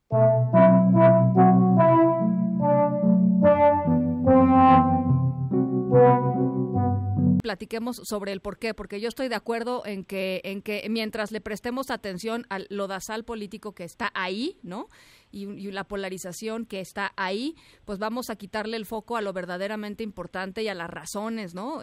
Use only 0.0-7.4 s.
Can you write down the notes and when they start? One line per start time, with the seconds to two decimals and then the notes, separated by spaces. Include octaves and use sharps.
0.12 B2 A3
0.54 F#3 C4 E4
0.95 B2 E4
1.37 F#3 C4 F#4
1.78 C3 E4
2.20 F#3 A3
2.61 C3 D4
3.03 F#3 A3
3.43 F#2 D4
3.85 E3 B3
4.27 F#2 C4
4.68 E3 B3
5.10 C3
5.51 G3 C4 F#4
5.92 C3 B3
6.34 G3 C4 F#4
6.75 G2 B3
7.17 D3 F#3 B3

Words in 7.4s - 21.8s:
platiquemos sobre el por qué, porque yo estoy de acuerdo en que, en que mientras le prestemos atención al lodazal político que está ahí, ¿no? Y, la polarización que está ahí, pues vamos a quitarle el foco a lo verdaderamente importante y a las razones, ¿no?